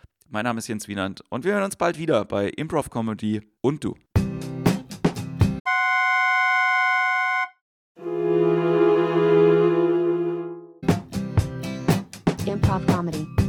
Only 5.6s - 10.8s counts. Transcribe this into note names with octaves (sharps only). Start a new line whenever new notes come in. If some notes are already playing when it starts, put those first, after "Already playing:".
F#5 C6
E3 F4 G#4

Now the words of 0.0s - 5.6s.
Mein Name ist Jens Wienand und wir hören uns bald wieder bei Improv Comedy und du.